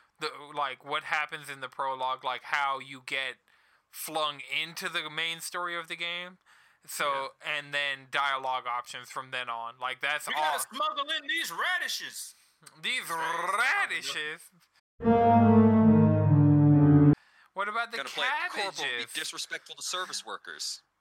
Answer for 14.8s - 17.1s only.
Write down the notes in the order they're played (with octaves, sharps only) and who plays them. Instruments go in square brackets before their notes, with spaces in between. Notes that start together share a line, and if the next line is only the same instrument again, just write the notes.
[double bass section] G#2 A#3
A3
G#2 D#3
D3
F#2 C#3